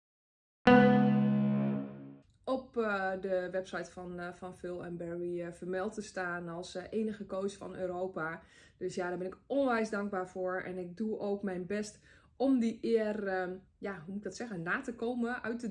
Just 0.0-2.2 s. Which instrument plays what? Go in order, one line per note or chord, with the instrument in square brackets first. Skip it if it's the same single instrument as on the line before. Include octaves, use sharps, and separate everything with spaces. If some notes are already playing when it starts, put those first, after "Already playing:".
[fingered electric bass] C#3 G#3 [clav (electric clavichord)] B3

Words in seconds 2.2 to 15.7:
op de website van, van Phil en Barry vermeld te staan als enige coach van Europa. Dus ja, daar ben ik onwijs dankbaar voor. En ik doe ook mijn best om die eer, ehm, ja, hoe moet ik dat zeggen, na te komen, uit te